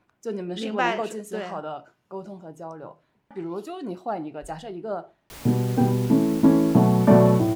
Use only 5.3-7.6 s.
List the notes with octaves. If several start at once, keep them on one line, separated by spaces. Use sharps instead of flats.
B2 G3 B3
B2 G3 B3 G5
E3 A3 C#4
E3 A3 C#4
B2 F#3 A3
B2 F#3 A3 D5
A2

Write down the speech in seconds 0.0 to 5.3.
就你们是能够进行好的沟通和交流。比如，就你换一个，假设一个